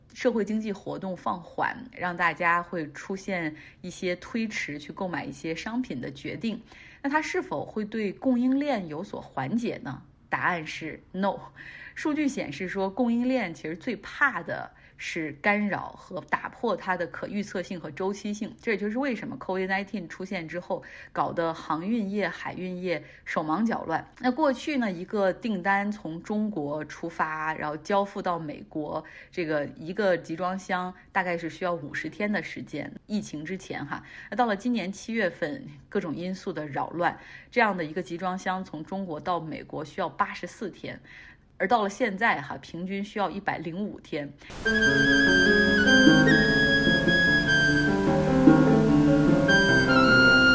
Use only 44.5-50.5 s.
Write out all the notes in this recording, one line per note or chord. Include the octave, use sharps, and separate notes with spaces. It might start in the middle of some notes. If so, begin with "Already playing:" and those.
A3 G6
G#6
G6
C#3 G#6
G6
C#3 G#6
G6
G#6
F#3 G6
G#3 G#6
F#2
F#6
C4 G6
D#3
A3 A#6
G#6
C#3
C#4
F3
F3 G#6
D2
D2 G6
D3
G3
D#2
C4
D#3
A3
D3
C#4
F3
G3 G6
C2
C4 F6
E6
B2 F6
C4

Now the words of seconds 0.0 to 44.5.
社会经济活动放缓，让大家会出现一些推迟去购买一些商品的决定。那它是否会对供应链有所缓解呢？答案是 no。数据显示说，供应链其实最怕的。是干扰和打破它的可预测性和周期性，这也就是为什么 COVID-19 出现之后，搞得航运业、海运业手忙脚乱。那过去呢，一个订单从中国出发，然后交付到美国，这个一个集装箱大概是需要五十天的时间。疫情之前哈，那到了今年七月份，各种因素的扰乱，这样的一个集装箱从中国到美国需要八十四天。而到了现在，哈，平均需要一百零五天。